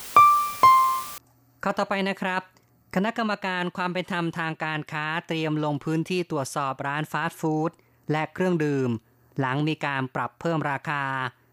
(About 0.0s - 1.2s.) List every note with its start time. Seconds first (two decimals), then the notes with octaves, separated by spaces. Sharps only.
0.16 D6
0.63 C6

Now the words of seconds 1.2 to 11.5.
ข้อต่อไปนะครับคณะกรรมการความเป็นธรรมทางการค้าเตรียมลงพื้นที่ตรวจสอบร้านฟาสต์ฟู้ดและเครื่องดื่มหลังมีการปรับเพิ่มราคา